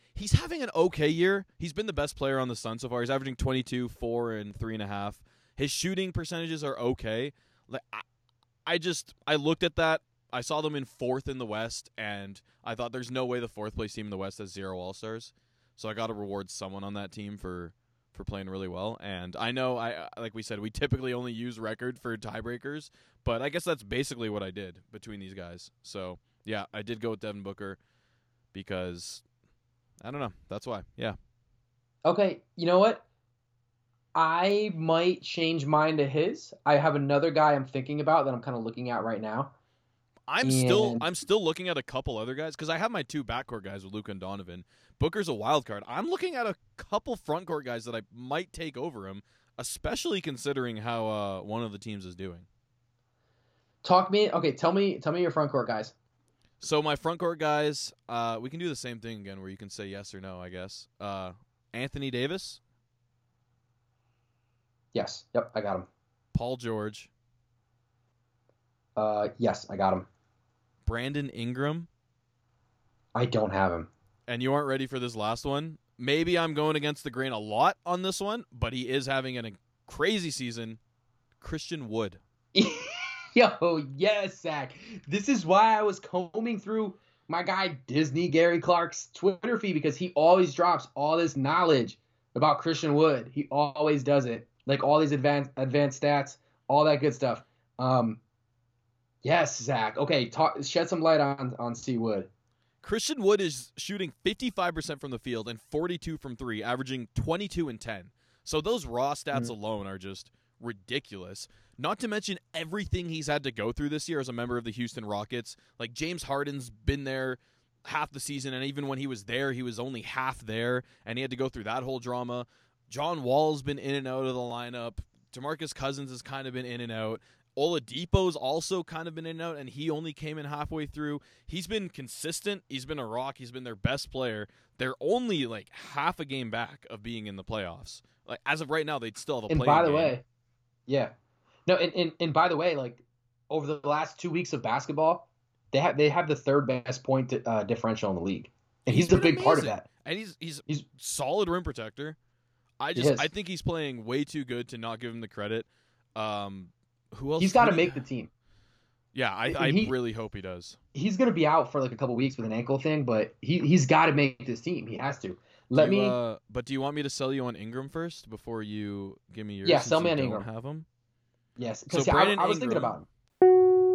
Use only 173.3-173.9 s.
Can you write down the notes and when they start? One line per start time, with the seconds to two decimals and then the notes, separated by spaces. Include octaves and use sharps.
173.42 F#4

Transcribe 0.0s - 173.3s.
he's having an okay year. He's been the best player on the Sun so far. He's averaging 22, four, and three and a half. His shooting percentages are okay. Like I, I just I looked at that. I saw them in fourth in the West, and I thought there's no way the fourth place team in the West has zero All Stars. So I got to reward someone on that team for for playing really well. And I know I like we said we typically only use record for tiebreakers, but I guess that's basically what I did between these guys. So yeah, I did go with Devin Booker because I don't know. That's why. Yeah. Okay, you know what? I might change mine to his. I have another guy I'm thinking about that I'm kind of looking at right now. I'm still I'm still looking at a couple other guys because I have my two backcourt guys with Luke and Donovan. Booker's a wild card. I'm looking at a couple frontcourt guys that I might take over him, especially considering how uh, one of the teams is doing. Talk me. Okay, tell me. Tell me your frontcourt guys. So my front court guys, uh, we can do the same thing again, where you can say yes or no. I guess. Uh, Anthony Davis. Yes. Yep. I got him. Paul George. Uh, yes, I got him. Brandon Ingram. I don't have him. And you aren't ready for this last one. Maybe I'm going against the grain a lot on this one, but he is having a crazy season. Christian Wood. Yo, yes, Zach. This is why I was combing through my guy Disney Gary Clark's Twitter feed because he always drops all this knowledge about Christian Wood. He always does it, like all these advanced advanced stats, all that good stuff. Um, yes, Zach. Okay, talk, shed some light on on C Wood. Christian Wood is shooting 55% from the field and 42 from three, averaging 22 and 10. So those raw stats mm-hmm. alone are just ridiculous. Not to mention everything he's had to go through this year as a member of the Houston Rockets. Like James Harden's been there half the season, and even when he was there, he was only half there, and he had to go through that whole drama. John Wall's been in and out of the lineup. Demarcus Cousins has kind of been in and out. Oladipo's also kind of been in and out, and he only came in halfway through. He's been consistent. He's been a rock. He's been their best player. They're only like half a game back of being in the playoffs. Like as of right now, they'd still have a. And by the game. way, yeah, no, and, and and by the way, like over the last two weeks of basketball, they have they have the third best point uh, differential in the league, and he's, he's a big amazing. part of that. And he's he's he's solid rim protector. I just I think he's playing way too good to not give him the credit. Um, who else? He's got to make the team. Yeah, I, I he, really hope he does. He's going to be out for like a couple weeks with an ankle thing, but he he's got to make this team. He has to. Let you, me. Uh, but do you want me to sell you on Ingram first before you give me your? Yeah, sell me on Ingram. Have him. Yes, so I, I, was Ingram, thinking about him.